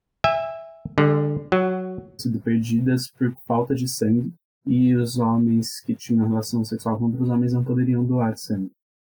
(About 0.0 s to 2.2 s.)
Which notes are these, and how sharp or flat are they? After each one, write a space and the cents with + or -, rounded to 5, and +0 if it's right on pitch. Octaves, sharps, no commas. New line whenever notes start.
E5 +0 G#5 -35
D3 +0 G3 +45
F#3 +0 F#4 +20